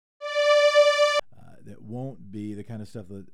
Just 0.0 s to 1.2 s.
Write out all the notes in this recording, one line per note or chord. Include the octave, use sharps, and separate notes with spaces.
D5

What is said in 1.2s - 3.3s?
uh, that won't be the kind of stuff that